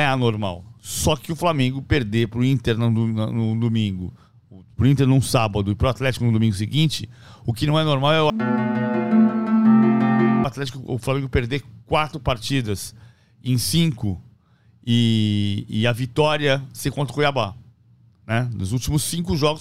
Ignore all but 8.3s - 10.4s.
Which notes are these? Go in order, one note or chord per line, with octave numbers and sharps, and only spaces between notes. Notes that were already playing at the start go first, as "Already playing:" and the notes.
Already playing: A3
B2
B2
B2
F3
A3
A3
A3
C3
F3
C3
F3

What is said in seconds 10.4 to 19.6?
Atlético, o Flamengo perder quatro partidas em cinco e, e a vitória ser contra o Cuiabá. Né? Nos últimos cinco jogos,